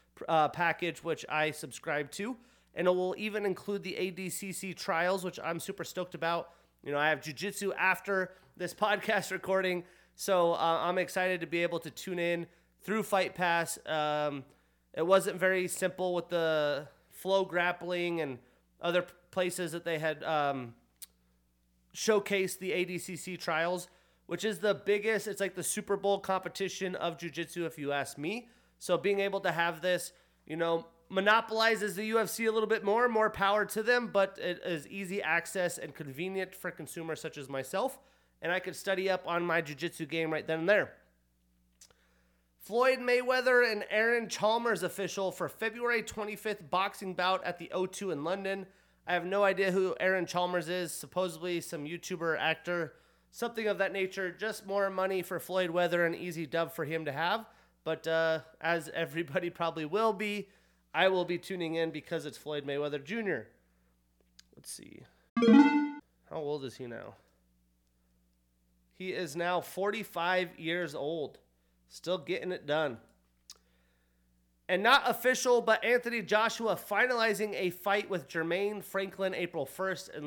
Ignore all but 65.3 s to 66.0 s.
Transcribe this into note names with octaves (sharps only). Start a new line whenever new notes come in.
A#3
A#4
A3
C#4
D4